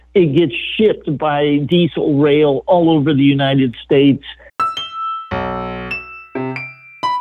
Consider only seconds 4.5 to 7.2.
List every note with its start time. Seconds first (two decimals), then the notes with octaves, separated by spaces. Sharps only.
4.60 E6
4.77 G7
5.31 B1
5.91 E7
6.35 C3
6.56 D7
7.03 B5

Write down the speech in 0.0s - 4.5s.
It gets shipped by diesel rail all over the United States.